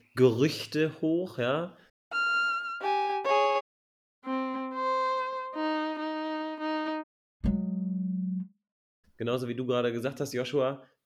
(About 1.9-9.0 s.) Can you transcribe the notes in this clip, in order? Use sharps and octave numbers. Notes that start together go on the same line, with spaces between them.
F6
G4 G#5
G#4 C#5
C4
C5
D#4
D#4
D#4
F#3 G#3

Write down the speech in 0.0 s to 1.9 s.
Gerüchte hoch, ja.